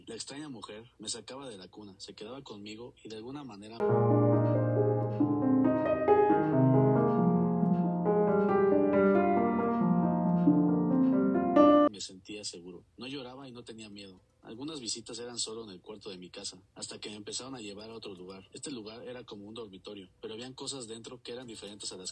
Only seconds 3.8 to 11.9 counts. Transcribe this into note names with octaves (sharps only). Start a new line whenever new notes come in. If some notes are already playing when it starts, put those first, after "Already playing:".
Already playing: G#3 A#4
A#2
D4
D#4
C5
G#4
G#3
D3
C4
D#4
D#5
G#4
D#3
C3
G#3
A#3
F3
F4
F3
D#4
G#3
G3
G4
D4
G3
F4
A#3
A#3
F3
D#4
F3
D3
A#3
C4
G3
F4
D4